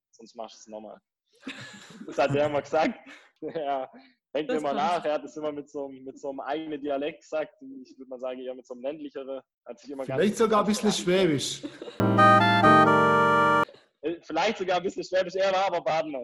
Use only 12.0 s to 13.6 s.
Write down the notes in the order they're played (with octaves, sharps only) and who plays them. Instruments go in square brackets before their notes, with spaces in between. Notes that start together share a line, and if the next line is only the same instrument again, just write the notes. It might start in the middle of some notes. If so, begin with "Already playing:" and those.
Already playing: [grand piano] A2 G3 C4 D#4 A#4
[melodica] D#5 G5
F5 A5
[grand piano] D#3 A3 D#4 G4 [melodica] D#5 G5
[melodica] A#4 D5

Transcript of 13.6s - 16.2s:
Äh, vielleicht sogar ein bisschen Schwäbisch. Er war aber Badener.